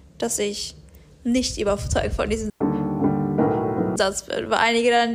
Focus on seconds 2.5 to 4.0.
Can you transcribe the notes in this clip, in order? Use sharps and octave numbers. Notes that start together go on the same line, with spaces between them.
D#2 D3 G3 A4
D#2 D3 G3
B1 A2 F#3 B3 A#4
A2 F#3 B3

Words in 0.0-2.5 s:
dass ich nicht überzeugt von diesem